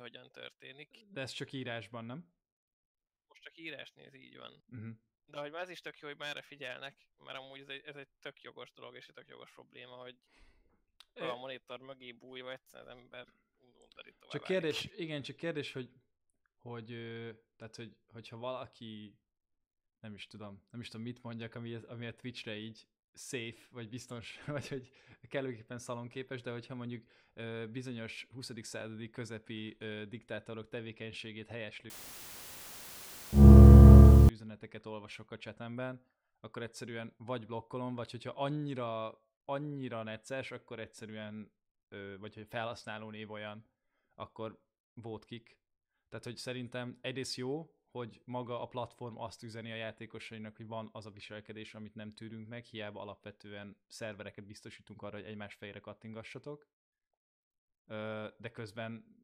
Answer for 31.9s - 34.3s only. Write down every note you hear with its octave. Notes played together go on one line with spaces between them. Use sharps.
C#2 A2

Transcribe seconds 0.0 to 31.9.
hogyan történik. De ez csak írásban, nem? Most csak írás néz, így van. Uh-huh. De hogy már ez is tök jó, hogy merre figyelnek, mert amúgy ez egy, ez egy tök jogos dolog, és egy tök jogos probléma, hogy a monitor mögé bújva egyszerűen az ember undorít tovább. Csak kérdés, igen, csak kérdés, hogy, hogy, tehát, hogy, hogyha valaki, nem is tudom, nem is tudom mit mondjak, ami, ami a Twitchre így safe, vagy biztons, vagy hogy kellőképpen szalonképes, de hogyha mondjuk bizonyos 20. századi közepi diktátorok tevékenységét helyeslő